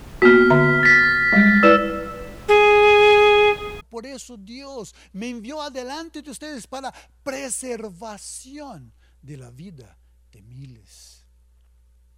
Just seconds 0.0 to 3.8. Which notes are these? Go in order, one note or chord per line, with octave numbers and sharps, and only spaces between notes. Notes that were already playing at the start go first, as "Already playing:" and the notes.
A#3 B3 F#4 F6 B6
D3 E5 A#5
A6 B6
G3 G#3
E4 B4 D5 E6 E7
G#4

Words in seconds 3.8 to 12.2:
Por eso Dios me envió adelante de ustedes para preservación de la vida de miles.